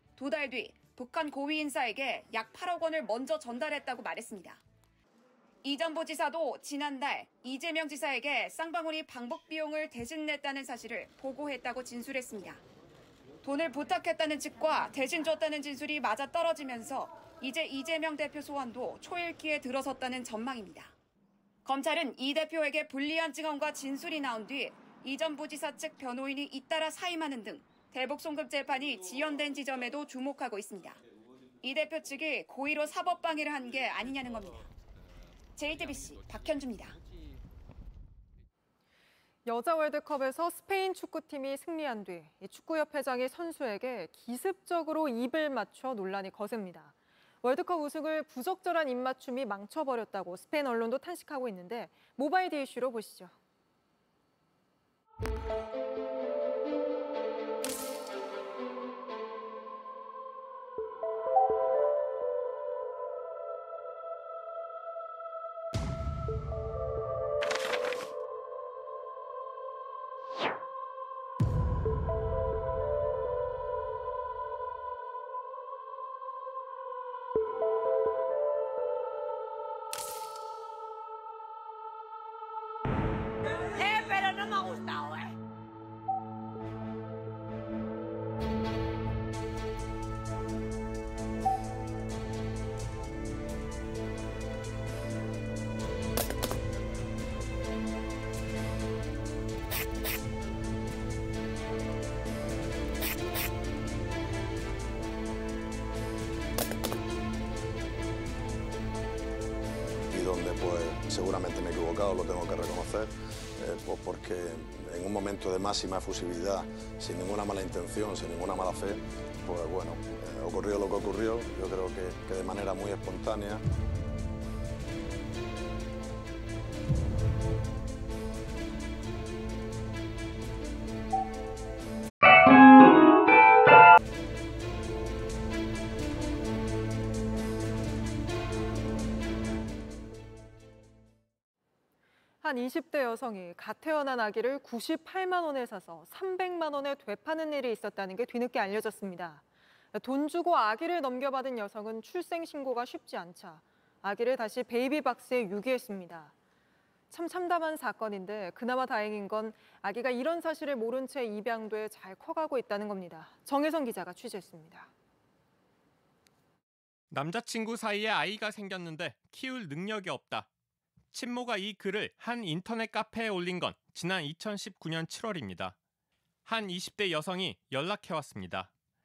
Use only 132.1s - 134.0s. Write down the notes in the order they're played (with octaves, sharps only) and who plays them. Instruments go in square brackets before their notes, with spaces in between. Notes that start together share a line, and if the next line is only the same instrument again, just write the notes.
[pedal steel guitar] D5 E5 F#5
C4 G#4 G#5
D#4 E4 F#4 G#4
A4 B4 G5
B4 D5 F5 A5 B5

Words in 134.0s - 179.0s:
한 20대 여성이 갓 태어난 아기를 98만 원에 사서 300만 원에 되파는 일이 있었다는 게 뒤늦게 알려졌습니다. 돈 주고 아기를 넘겨받은 여성은 출생 신고가 쉽지 않자 아기를 다시 베이비 박스에 유기했습니다. 참 참담한 사건인데 그나마 다행인 건 아기가 이런 사실을 모른 채 입양돼 잘 커가고 있다는 겁니다. 정혜성 기자가 취재했습니다. 남자친구 사이에 아이가 생겼는데 키울 능력이 없다. 친모가 이 글을 한 인터넷 카페에 올린 건 지난 2019년 7월입니다. 한 20대 여성이 연락해 왔습니다.